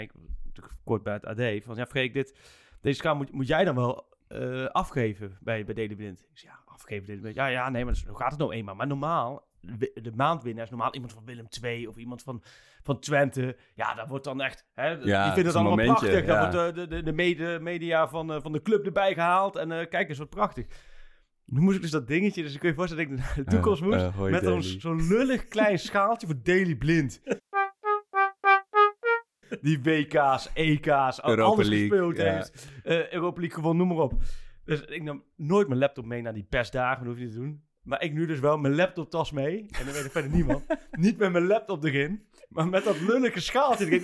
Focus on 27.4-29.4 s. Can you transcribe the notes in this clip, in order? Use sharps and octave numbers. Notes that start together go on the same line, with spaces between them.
G4
G#4
G4
G4
G#4
A#4